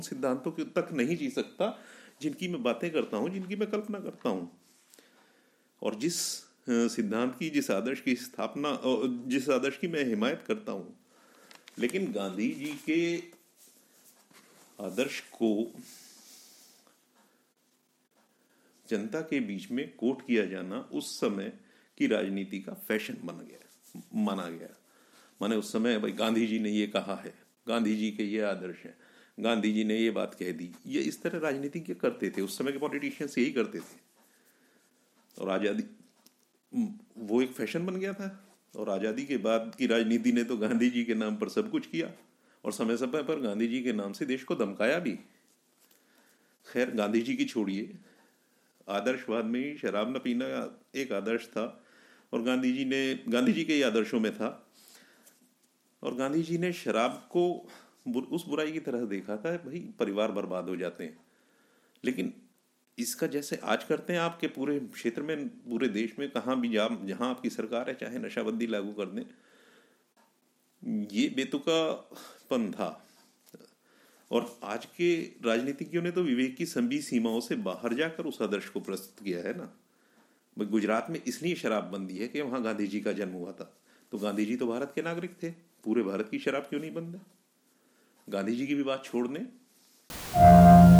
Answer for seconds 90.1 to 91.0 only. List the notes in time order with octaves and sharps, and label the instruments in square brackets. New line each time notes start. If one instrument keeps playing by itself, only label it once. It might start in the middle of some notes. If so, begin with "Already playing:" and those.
[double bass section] B1 F2 [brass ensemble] D#5 F5